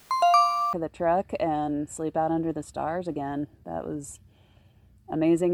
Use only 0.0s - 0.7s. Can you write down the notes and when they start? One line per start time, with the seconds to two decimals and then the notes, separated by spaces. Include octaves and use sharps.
0.11 C6
0.22 F5
0.34 D6